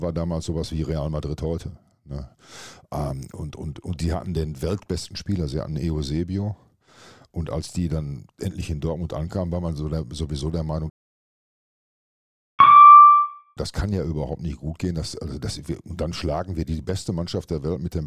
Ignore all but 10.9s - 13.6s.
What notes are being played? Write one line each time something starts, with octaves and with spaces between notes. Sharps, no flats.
C#6 D6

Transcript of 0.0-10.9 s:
war damals sowas wie Real Madrid heute. Ne? Ähm, und, und, und die hatten den weltbesten Spieler, sie hatten Eusebio. Und als die dann endlich in Dortmund ankamen, war man so der, sowieso der Meinung,